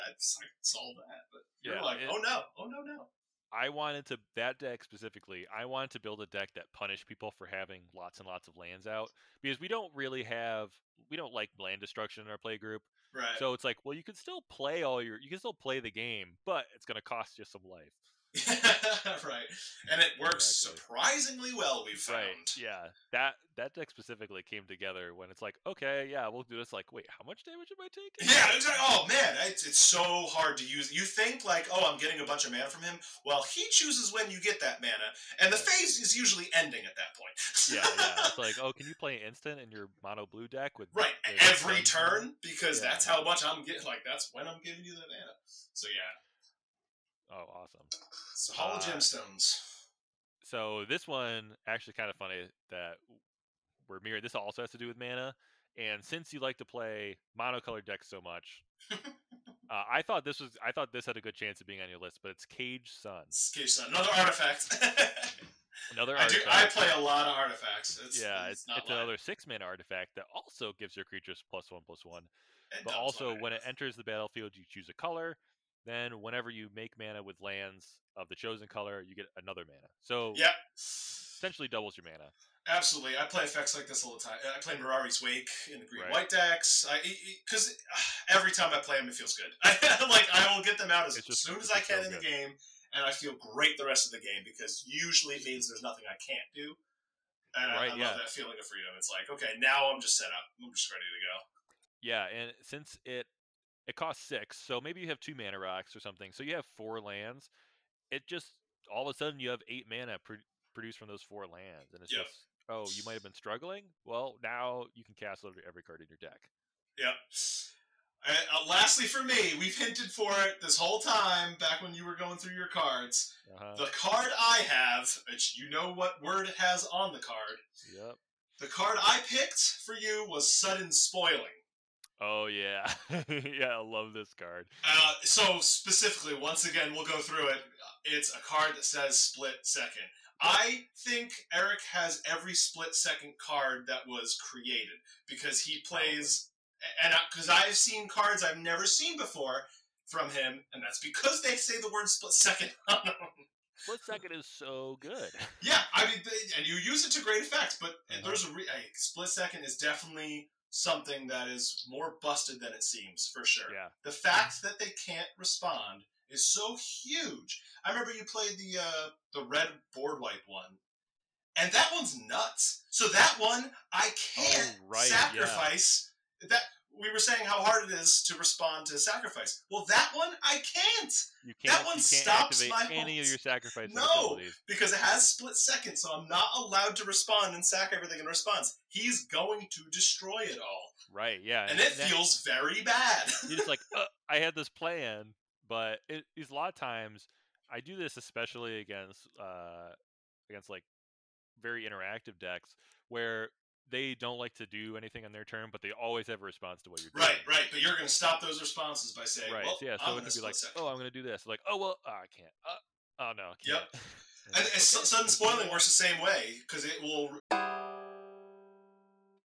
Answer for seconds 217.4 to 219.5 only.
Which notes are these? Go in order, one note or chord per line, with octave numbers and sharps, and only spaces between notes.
G3 E4 G#4 C5 F#5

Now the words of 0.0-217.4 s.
I just like solve that. But you're like, it- oh no, oh no, no. I wanted to that deck specifically. I wanted to build a deck that punished people for having lots and lots of lands out because we don't really have we don't like land destruction in our play group. Right. So it's like, well, you can still play all your you can still play the game, but it's going to cost you some life. right. And it works Exactly. surprisingly well, we've found. Right. Yeah. That that deck specifically came together when it's like, okay, yeah, we'll do this. Like, wait, how much damage am I taking? Yeah, it's like, oh man, it's, it's so hard to use. You think like, oh, I'm getting a bunch of mana from him. Well, he chooses when you get that mana, and the phase is usually ending at that point. yeah, yeah. It's like, oh, can you play instant in your mono blue deck with right, every turn because Yeah. that's how much I'm getting. Like that's when I'm giving you the mana. So yeah, Oh, awesome. so Hall of Uh, Gemstones. So this one actually kind of funny that we're mirrored. This also has to do with mana, and since you like to play monocolored decks so much, uh, I thought this was I thought this had a good chance of being on your list, but it's Caged Sun, Caged Sun, another artifact. another I do. I play a lot of artifacts. It's, yeah, it's, it's, not it's another six mana artifact that also gives your creatures plus one plus one. It But also, when it enters the battlefield, you choose a color. Then, whenever you make mana with lands of the chosen color, you get another mana. So yeah, essentially doubles your mana. absolutely. I play effects like this all the time. I play Mirari's Wake in the green Right. white decks. I because every time I play them, it feels good. like I will get them out as just- soon as I can so in the game, and I feel great the rest of the game because usually it means there's nothing I can't do. And I- Right, I, yeah. love that feeling of freedom. It's like, okay, now I'm just set up. I'm just ready to go. Yeah, and since it it costs six, so maybe you have two mana rocks or something. So you have four lands. It just all of a sudden you have eight mana pro- produced from those four lands, and it's just oh, you might have been struggling. Well, now you can cast every, every card in your deck. Yep. Uh, uh, lastly, for me, we've hinted for it this whole time. Back when you were going through your cards, Uh-huh. the card I have, which you know what word it has on the card. Yep. The card I picked for you was sudden spoiling. Oh yeah, yeah. I love this card. Uh, so specifically, once again, we'll go through it. It's a card that says split second. I think Eric has every split second card that was created because he plays, and because I've seen cards I've never seen before from him, and that's because they say the word split second on them. Split second is so good. Yeah, I mean, they, and you use it to great effect, but Uh-huh. there's a, re- a split second is definitely something that is more busted than it seems for sure. Yeah. The fact that they can't respond is so huge. I remember you played the uh, the red board wipe one, and that one's nuts. So that one I can't Oh, right, sacrifice. That we were saying how hard it is to respond to sacrifice. Well, that one I can't You can't, That one can't stops my any of your sacrifice No. because it has split second, so I'm not allowed to respond and sack everything in response. He's going to destroy it all, Right, yeah. and it that- feels very bad. you're just like, uh, I had this plan, but it is a lot of times I do this especially against uh against like very interactive decks where they don't like to do anything on their turn, but they always have a response to what you're doing. right, right. But you're going to stop those responses by saying, Right. "Well, yeah, so I'm it could be like, second." oh, I'm going to do this. Like, oh well, oh, I can't. Uh, oh no, I Yep. can't. And And, and su- sudden spoiling works the same way because it will.